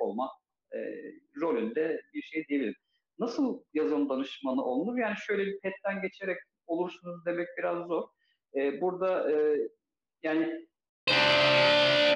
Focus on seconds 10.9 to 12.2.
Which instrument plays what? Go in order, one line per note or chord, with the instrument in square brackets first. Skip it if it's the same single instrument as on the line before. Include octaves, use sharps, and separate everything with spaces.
[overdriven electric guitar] D4 C5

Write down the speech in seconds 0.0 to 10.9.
olma e, rolünde bir şey diyebilirim. Nasıl yazılım danışmanı olunur? Yani şöyle bir petten geçerek olursunuz demek biraz zor. E, burada e, yani